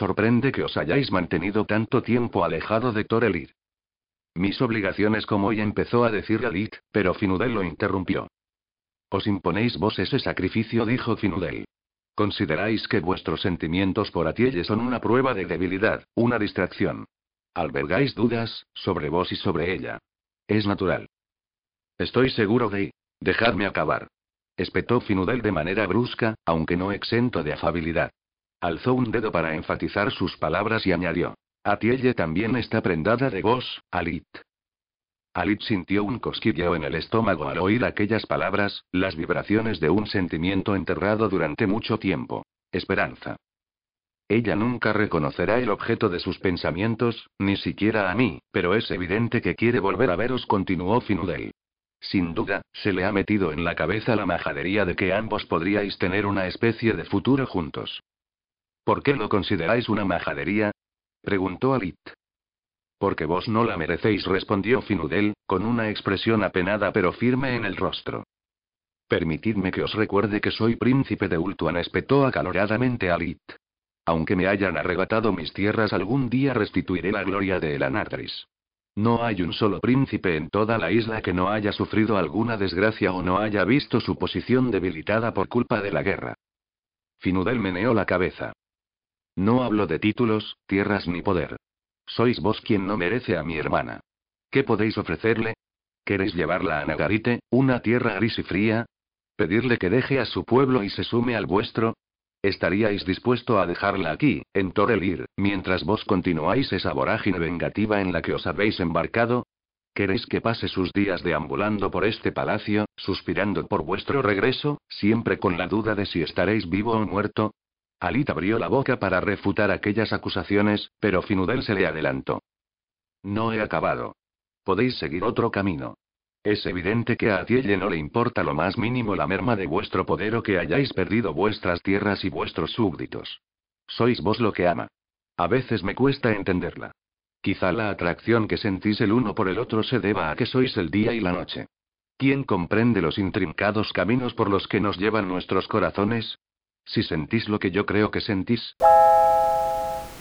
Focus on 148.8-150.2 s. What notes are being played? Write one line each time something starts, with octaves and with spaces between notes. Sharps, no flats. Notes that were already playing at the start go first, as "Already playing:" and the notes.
C5 E5 G#5 E6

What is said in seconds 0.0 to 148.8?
sorprende que os hayáis mantenido tanto tiempo alejado de Torelir. Mis obligaciones como hoy empezó a decir Galit, pero Finudel lo interrumpió. Os imponéis vos ese sacrificio, dijo Finudel. Consideráis que vuestros sentimientos por Atielle son una prueba de debilidad, una distracción. Albergáis dudas, sobre vos y sobre ella. Es natural. Estoy seguro de... Dejadme acabar. Espetó Finudel de manera brusca, aunque no exento de afabilidad. Alzó un dedo para enfatizar sus palabras y añadió. Atielle también está prendada de vos, Alit. Alit sintió un cosquilleo en el estómago al oír aquellas palabras, las vibraciones de un sentimiento enterrado durante mucho tiempo. Esperanza. Ella nunca reconocerá el objeto de sus pensamientos, ni siquiera a mí, pero es evidente que quiere volver a veros, continuó Finudel. Sin duda, se le ha metido en la cabeza la majadería de que ambos podríais tener una especie de futuro juntos. ¿Por qué lo consideráis una majadería? preguntó Alit. Porque vos no la merecéis, respondió Finudel, con una expresión apenada pero firme en el rostro. Permitidme que os recuerde que soy príncipe de Ultuan, espetó acaloradamente Alit. Aunque me hayan arrebatado mis tierras, algún día restituiré la gloria de Elanatris. No hay un solo príncipe en toda la isla que no haya sufrido alguna desgracia o no haya visto su posición debilitada por culpa de la guerra. Finudel meneó la cabeza. No hablo de títulos, tierras ni poder. Sois vos quien no merece a mi hermana. ¿Qué podéis ofrecerle? ¿Queréis llevarla a Nagarite, una tierra gris y fría? ¿Pedirle que deje a su pueblo y se sume al vuestro? ¿Estaríais dispuesto a dejarla aquí, en Torelir, mientras vos continuáis esa vorágine vengativa en la que os habéis embarcado? ¿Queréis que pase sus días deambulando por este palacio, suspirando por vuestro regreso, siempre con la duda de si estaréis vivo o muerto? Alit abrió la boca para refutar aquellas acusaciones, pero Finudel se le adelantó. No he acabado. Podéis seguir otro camino. Es evidente que a Atielle no le importa lo más mínimo la merma de vuestro poder o que hayáis perdido vuestras tierras y vuestros súbditos. Sois vos lo que ama. A veces me cuesta entenderla. Quizá la atracción que sentís el uno por el otro se deba a que sois el día y la noche. ¿Quién comprende los intrincados caminos por los que nos llevan nuestros corazones? Si sentís lo que yo creo que sentís,